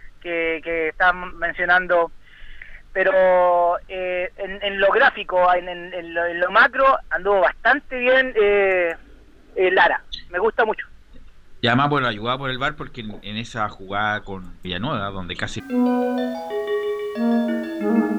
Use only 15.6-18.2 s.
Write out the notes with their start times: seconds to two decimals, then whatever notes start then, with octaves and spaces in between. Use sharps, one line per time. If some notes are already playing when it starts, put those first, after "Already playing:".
Already playing: C#4
15.70 B3 B4
15.86 C#5
16.02 C#5
16.18 E5
16.35 G#5
16.50 G#4
16.67 G#4
16.83 G#4
16.99 G#4
17.15 A#3 D#5
17.31 D#5
17.48 E4
17.64 D#5
17.80 G#3 D#4
17.90 A#3
17.96 G#3 D#4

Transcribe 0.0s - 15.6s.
que, que están mencionando. Pero eh, en, en lo gráfico, en, lo, en lo macro, anduvo bastante bien eh, eh, Lara. Me gusta mucho. Y además, bueno, ayudado por el VAR porque en, esa jugada con Villanueva, donde casi